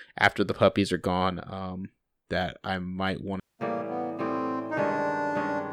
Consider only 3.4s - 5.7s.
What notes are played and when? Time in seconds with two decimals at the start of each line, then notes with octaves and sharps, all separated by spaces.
3.61 A2 E3 G3 A#3
3.90 B3
4.18 A2 E3 G3 C4
4.71 D#4
4.77 G2 D#3 G#3 C#4 D4
5.35 G2 D#3 G#3 C#4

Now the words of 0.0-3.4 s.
after the puppies are gone, um, that I might want